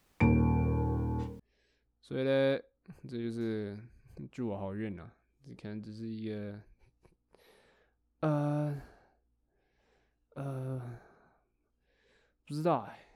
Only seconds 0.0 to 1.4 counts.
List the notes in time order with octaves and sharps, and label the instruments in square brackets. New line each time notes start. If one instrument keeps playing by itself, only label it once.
[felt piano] D#1 D#2 D7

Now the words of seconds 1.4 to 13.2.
所以呢，这就是祝我好运啊！这可能只是一个，呃呃，不知道哎、